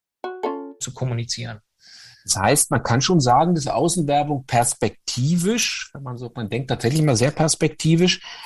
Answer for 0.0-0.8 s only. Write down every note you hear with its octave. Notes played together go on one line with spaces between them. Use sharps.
F#4
C#4 F4 A4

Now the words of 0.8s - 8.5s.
zu kommunizieren? Das heißt, man kann schon sagen, dass Außenwerbung perspektivisch, wenn man so, man denkt tatsächlich mal sehr perspektivisch,